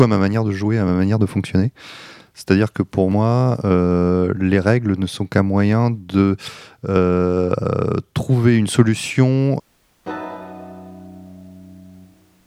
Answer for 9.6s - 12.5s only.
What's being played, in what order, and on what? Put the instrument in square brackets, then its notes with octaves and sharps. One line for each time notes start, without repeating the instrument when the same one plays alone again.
[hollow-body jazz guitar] F#2 D#4 B4 E5 A5